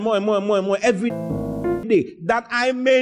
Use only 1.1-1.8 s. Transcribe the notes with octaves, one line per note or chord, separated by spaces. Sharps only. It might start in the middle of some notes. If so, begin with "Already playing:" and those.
Already playing: A2 E3 C5
G#1
F4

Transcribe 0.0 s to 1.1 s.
more and more and more and more every